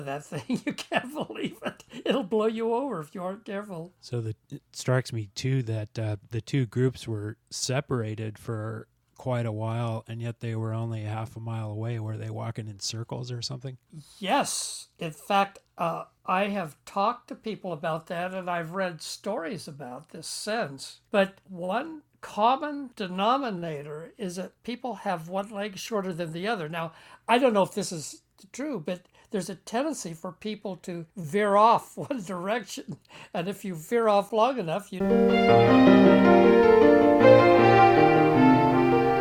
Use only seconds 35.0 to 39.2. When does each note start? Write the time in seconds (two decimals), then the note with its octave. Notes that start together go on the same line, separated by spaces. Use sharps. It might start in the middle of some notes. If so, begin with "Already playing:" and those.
Already playing: G3
35.10 A#3
35.29 A#3 F5
35.48 A#2
35.67 C4 D#5
35.87 G3
36.06 G3 A#4
36.25 F4
36.44 A#3
36.63 A4
36.82 D4
37.01 D4
37.20 A#2 C5
37.39 F4
37.58 A#2 G4
37.77 F4
37.97 D#3 G4
38.16 D#3
38.35 C3 A4
38.54 C3
38.73 F4 G4
38.92 A#4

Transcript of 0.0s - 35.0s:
of that thing you can't believe it. It'll blow you over if you aren't careful. So the, it strikes me too that uh, the two groups were separated for quite a while and yet they were only half a mile away were they walking in circles or something yes in fact uh, I have talked to people about that and I've read stories about this since. But one common denominator is that people have one leg shorter than the other. Now, I don't know if this is true, but there's a tendency for people to veer off one direction. And if you veer off long enough, you